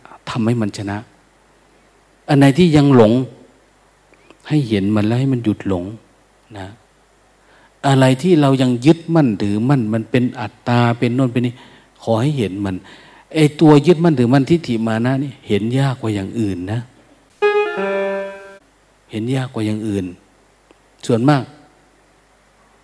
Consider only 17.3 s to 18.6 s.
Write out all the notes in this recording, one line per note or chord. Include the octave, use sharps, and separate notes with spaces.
G#4
G#4
F4
G3